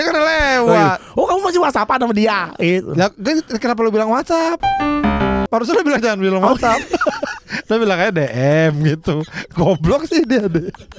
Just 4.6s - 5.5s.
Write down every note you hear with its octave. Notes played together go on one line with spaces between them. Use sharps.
G5
D4
C#2
C2